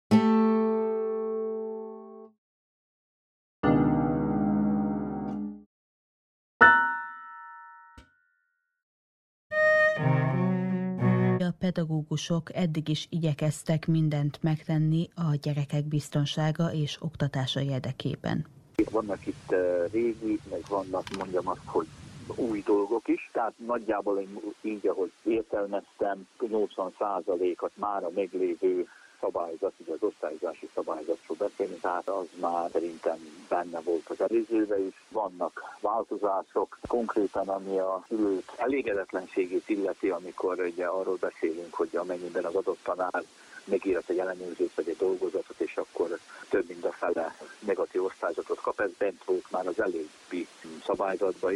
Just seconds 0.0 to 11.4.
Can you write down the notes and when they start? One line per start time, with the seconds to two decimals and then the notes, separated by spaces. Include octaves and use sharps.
0.11 A3 G4 A4
3.63 C#2 B2 D#3 G#3 D4
6.61 A#5 E6 F#6 A6
9.54 D#5
10.00 C3 D#3
10.35 F#3
10.99 B2 F#3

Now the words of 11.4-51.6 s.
a pedagógusok eddig is igyekeztek mindent megtenni a gyerekek biztonsága és oktatása érdekében. Vannak itt eh, régi, meg vannak mondjam azt, hogy új dolgok is, tehát nagyjából én így, ahogy értelmeztem, 80%-at már a meglévő szabályzat, ugye az osztályozási szabályzatról beszélni, tehát az már szerintem benne volt az előzőben is. Vannak változások, konkrétan ami a szülők elégedetlenségét illeti, amikor ugye arról beszélünk, hogy amennyiben az adott tanár megírat egy ellenőrzést vagy egy dolgozatot, és akkor több mint a fele negatív osztályzatot kap. Ez bent volt már az előbbi szabályzatban